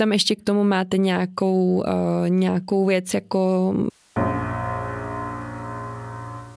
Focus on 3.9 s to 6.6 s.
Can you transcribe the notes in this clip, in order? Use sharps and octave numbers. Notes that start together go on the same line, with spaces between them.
A#1 F#2